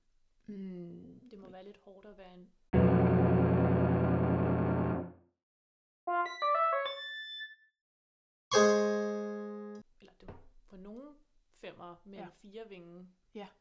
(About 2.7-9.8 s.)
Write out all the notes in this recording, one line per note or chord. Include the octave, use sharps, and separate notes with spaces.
F2 B2 F#3
F4
B6
D5
E5
C#5
A6
G#3 G#4 C5 C6 C#6